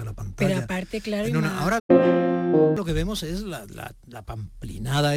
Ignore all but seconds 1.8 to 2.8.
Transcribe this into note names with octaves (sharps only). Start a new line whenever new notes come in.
F3 C4
D#3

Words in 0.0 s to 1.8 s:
la pantalla. Pero aparte, claro. Ahora